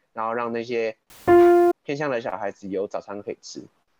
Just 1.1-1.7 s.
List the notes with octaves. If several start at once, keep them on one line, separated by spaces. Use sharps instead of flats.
F4